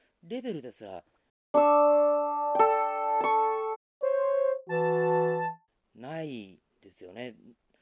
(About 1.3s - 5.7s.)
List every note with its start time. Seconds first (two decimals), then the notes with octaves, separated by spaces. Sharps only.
1.54 D4 C#6 E6
2.55 A4 G5
3.21 A5 C#6
4.03 C5 C#5
4.69 E3 F#4 A5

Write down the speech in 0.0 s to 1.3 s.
レベルですら